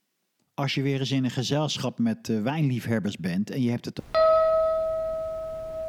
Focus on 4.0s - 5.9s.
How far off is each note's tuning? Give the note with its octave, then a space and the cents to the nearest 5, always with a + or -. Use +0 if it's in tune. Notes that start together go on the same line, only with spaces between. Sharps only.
E5 -45